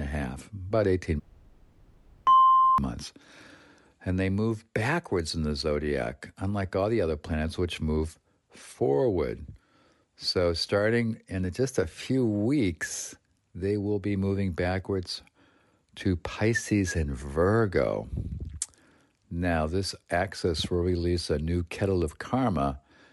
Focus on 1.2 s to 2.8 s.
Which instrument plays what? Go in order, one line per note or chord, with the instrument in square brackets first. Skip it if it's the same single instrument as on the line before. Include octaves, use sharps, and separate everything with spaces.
[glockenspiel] C6